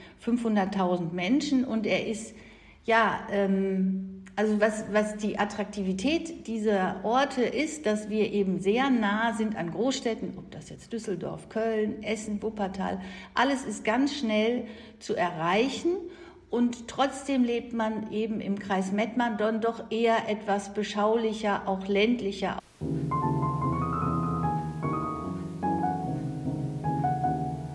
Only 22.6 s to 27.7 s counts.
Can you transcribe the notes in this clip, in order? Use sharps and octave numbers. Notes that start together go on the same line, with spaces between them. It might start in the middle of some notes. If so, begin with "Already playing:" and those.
D#2 C#3 E3
C6
D#2 C#3 E3 A5
C6
E2 C3 E3 C6
C#6
D#6
E6
E2 C3 E3 D#6
D#6
D#2 D#3 G#5
D#2 D#3 C#6
D#6
C#6
F#2 E3
F#2 E3 G#5
G#5
F#5
C#2 C3 D#3
C#2 C3 D#3
D#2 C#3 E3 G#5
F#5
D#2 C#3 E3 F#5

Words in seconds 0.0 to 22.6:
500.000 Menschen und er ist ja ähm, also was, was die Attraktivität dieser Orte ist, dass wir eben sehr nah sind an Großstädten, ob das jetzt Düsseldorf, Köln, Essen, Wuppertal, alles ist ganz schnell zu erreichen. Und trotzdem lebt man eben im Kreis Mettmann dann doch eher etwas beschaulicher, auch ländlicher,